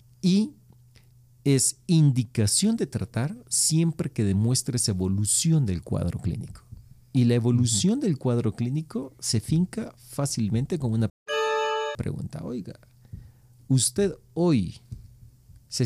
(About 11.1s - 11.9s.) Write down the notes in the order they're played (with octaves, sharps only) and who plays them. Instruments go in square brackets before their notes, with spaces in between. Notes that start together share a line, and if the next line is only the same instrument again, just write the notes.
[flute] A4 [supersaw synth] D5 [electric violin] A5 D#6 [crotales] G#6 F#7